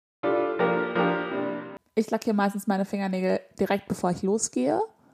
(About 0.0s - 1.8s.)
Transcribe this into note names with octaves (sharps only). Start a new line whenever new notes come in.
G3 D4 F4 A4 D5
F3 A#3 D4 G4 A#4
F3 A#3 D4 G4 A#4
C3 G3 D4